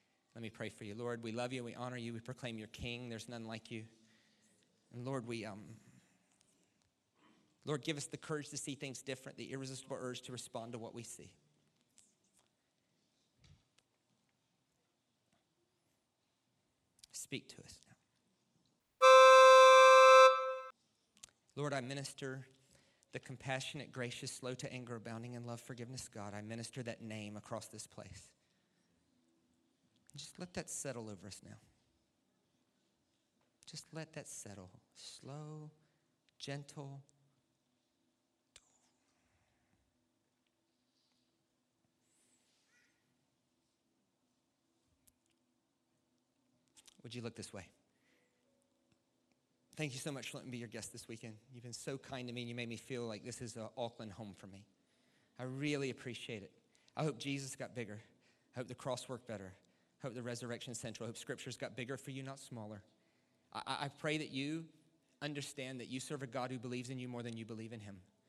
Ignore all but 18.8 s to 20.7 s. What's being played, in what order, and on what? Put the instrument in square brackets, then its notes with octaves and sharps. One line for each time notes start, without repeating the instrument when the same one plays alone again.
[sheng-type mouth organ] C5 D6 E6